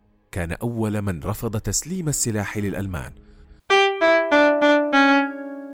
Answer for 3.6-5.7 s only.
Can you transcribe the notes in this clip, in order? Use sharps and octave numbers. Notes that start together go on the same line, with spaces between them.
G4
E4
D4
D4
C#4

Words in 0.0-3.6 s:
كان أول من رفض تسليم السلاح للألمان.